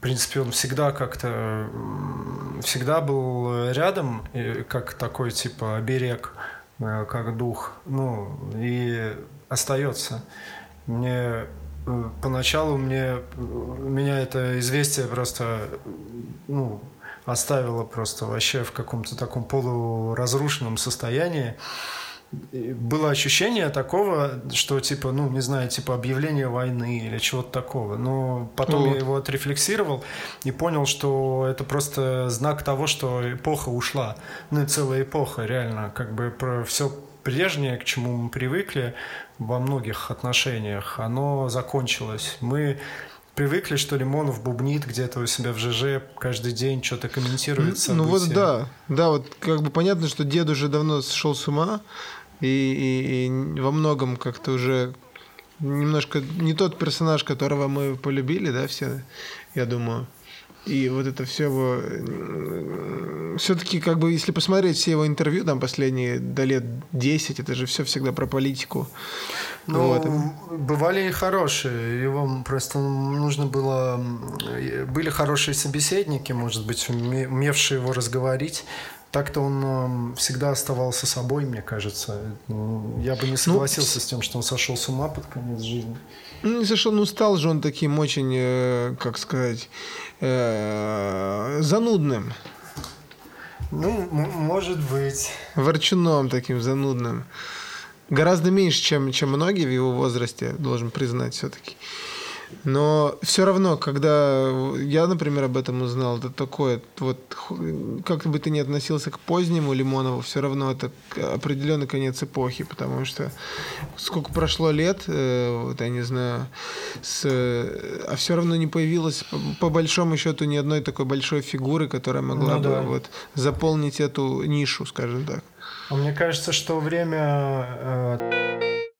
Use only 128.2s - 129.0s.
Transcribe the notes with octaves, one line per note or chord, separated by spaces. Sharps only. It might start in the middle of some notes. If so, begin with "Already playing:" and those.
Already playing: A#2 F3
B4
A#4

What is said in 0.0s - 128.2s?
принципе, он всегда как-то всегда был рядом, как такой типа оберег, э, как дух. Ну, и остается. Мне Э, поначалу мне, меня это известие просто ну, оставило просто вообще в каком-то таком полуразрушенном состоянии. И было ощущение такого, что типа, ну, не знаю, типа объявление войны или чего-то такого. Но потом вот. я его отрефлексировал и понял, что это просто знак того, что эпоха ушла. Ну, и целая эпоха, реально. Как бы про все прежнее, к чему мы привыкли во многих отношениях, оно закончилось. Мы привыкли, что Лимонов бубнит где-то у себя в ЖЖ каждый день, что-то комментирует события. Ну вот да, да, вот как бы понятно, что дед уже давно сошел с ума, и, и, и во многом как-то уже немножко не тот персонаж, которого мы полюбили, да, все, я думаю. И вот это все его... Все-таки, как бы, если посмотреть все его интервью, там, последние до лет 10, это же все всегда про политику. Ну, вот. бывали и хорошие. Его просто нужно было... Были хорошие собеседники, может быть, умевшие его разговорить. Так-то он всегда оставался собой, мне кажется. Я бы не ну, согласился ну, с тем, что он сошел с ума под конец жизни. Ну, не сошел, ну стал же он таким очень, э, как сказать, э, занудным. Ну, может быть. Ворчуном таким занудным. Гораздо меньше, чем, чем многие в его возрасте, должен признать все-таки. Но все равно, когда я, например, об этом узнал, это такое, вот как бы ты ни относился к позднему Лимонову, все равно это определенный конец эпохи, потому что сколько прошло лет, э, вот я не знаю, с, а все равно не появилось по, большому счету ни одной такой большой фигуры, которая могла ну, бы да. вот заполнить эту нишу, скажем так. А мне кажется, что время э,